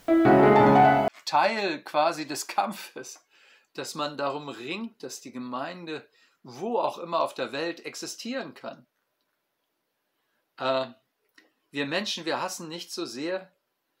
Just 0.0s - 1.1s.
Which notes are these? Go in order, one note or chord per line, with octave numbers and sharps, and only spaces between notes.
E4
C#3 G#3 C#4 F#4
A4
G#3 G#4
C#3 G#3 C#4 A5
G#5
F#5
E5